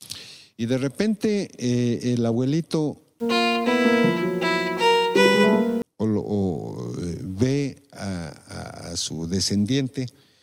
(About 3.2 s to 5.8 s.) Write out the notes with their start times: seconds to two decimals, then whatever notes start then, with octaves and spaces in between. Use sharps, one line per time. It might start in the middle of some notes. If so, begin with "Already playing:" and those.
Already playing: A#3
3.29 F4
3.66 B3 E4
3.85 A#3
4.04 F3
4.22 F#3
4.41 E4
4.78 A#4
5.15 G3 B4
5.25 G3
5.34 G#3
5.43 A3
5.53 A#3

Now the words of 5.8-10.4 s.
o, eh, ve a, su descendiente